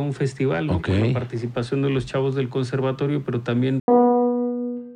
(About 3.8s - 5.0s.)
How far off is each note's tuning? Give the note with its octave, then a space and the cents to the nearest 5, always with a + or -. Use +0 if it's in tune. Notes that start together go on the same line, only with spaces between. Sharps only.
B3 -25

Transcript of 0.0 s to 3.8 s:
un festival, ¿no? Por la participación de los chavos del conservatorio, pero también